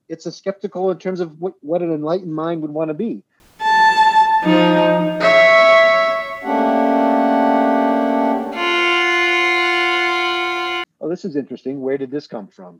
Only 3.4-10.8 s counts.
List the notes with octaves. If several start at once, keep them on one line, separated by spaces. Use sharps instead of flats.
A5
F3 D#4
C#5 E5
A3 A#3 C#4 D4 G4 F#5
F4 F#5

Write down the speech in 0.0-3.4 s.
It's a skeptical in terms of what, what an enlightened mind would want to be.